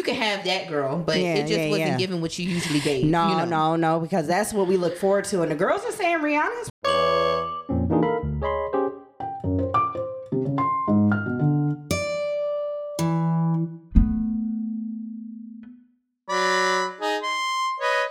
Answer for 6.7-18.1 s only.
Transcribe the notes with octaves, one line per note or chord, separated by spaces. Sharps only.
E2 B4 C#5 D6 F#7
F2 A#2 C4 C#4
E3 A#3 D4 D#4 F4 G#4
A4 A#4 F5 B5
D2
G#4 C#5 D#5 B5 C6
C#4 G4 G#4 C5
G5
F#2
C5
D6
C5
C3
C#3
C6
G#2
F6
B2
D3
D5
E3
A3 B3
F#3 D5 B5
D#4 G#4
C6
B4 C#5 D#5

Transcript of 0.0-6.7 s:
can have that girl, but Yeah, it just yeah, wasn't yeah. giving what you usually gave. No, you know? no, no, because that's what we look forward to. And the girls are saying Rihanna's